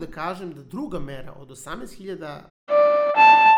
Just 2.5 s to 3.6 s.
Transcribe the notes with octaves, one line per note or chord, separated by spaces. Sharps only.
D5
A5